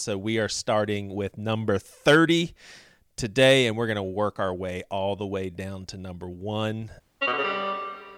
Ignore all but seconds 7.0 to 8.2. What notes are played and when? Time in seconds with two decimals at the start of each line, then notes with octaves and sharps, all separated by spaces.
7.21 C#4
7.27 B2
7.33 D3
7.38 C#3
7.44 G3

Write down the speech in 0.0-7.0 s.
So we are starting with number 30 today, and we're going to work our way all the way down to number one.